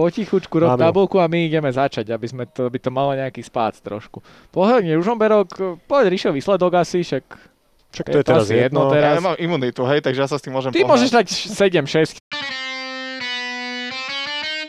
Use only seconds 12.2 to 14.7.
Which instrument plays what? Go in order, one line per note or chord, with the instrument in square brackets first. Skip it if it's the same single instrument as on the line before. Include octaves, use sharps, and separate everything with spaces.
[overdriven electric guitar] D4
C#4
C4
B3
C4
C#4
D4
D#4